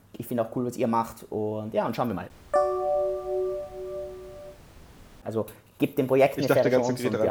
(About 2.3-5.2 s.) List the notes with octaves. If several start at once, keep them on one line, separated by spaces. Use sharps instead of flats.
F#4 D5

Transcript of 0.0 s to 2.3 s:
ich finde auch cool, was ihr macht. Und ja, und schauen wir mal.